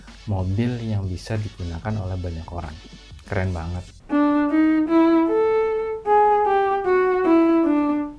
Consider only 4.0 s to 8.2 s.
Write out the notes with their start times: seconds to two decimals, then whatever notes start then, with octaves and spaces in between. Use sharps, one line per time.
4.12 D4
4.51 D#4
4.89 E4
5.28 A4
6.07 G#4
6.47 G4
6.86 F#4
7.26 E4
7.65 D4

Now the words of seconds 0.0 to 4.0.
mobil yang bisa digunakan oleh banyak orang. Keren banget